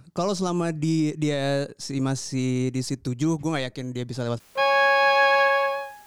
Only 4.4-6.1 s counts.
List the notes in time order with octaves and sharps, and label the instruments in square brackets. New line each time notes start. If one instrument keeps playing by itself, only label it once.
[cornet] C#5 [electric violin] G#5